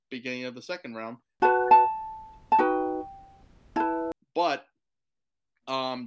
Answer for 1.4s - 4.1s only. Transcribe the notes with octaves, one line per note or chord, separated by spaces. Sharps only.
F#4 B4 A5
A5
A5
D#4 F#4 B4 G5
E4 B4 A5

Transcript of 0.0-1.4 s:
beginning of the second round,